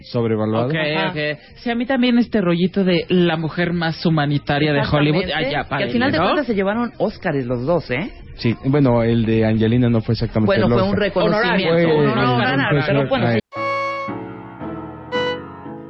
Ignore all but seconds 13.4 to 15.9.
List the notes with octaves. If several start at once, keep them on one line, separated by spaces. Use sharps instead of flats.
A1 A2 E3 C#5
B1 A2 F#3 A3 C#4
E1 E2 D#3 A3 E4
F#2 C#3 E3 A3 B4
C#3 E3 A3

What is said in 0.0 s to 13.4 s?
Sobrevaluado. Ok, Ajá. ok. Sí, a mí también este rollito de la mujer más humanitaria de Hollywood. Ah, ya, que al final de ¿no? cuentas se llevaron Óscares los dos, ¿eh? Sí, bueno, el de Angelina no fue exactamente Bueno, el fue un reconocimiento. Fue- no, fue- no, fue- ganaron, fue- pero bueno, se sí.